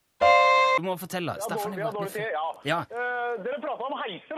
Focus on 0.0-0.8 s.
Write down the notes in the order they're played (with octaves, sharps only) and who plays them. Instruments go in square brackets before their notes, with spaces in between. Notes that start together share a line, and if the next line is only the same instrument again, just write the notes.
[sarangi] C5 [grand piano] D5 F5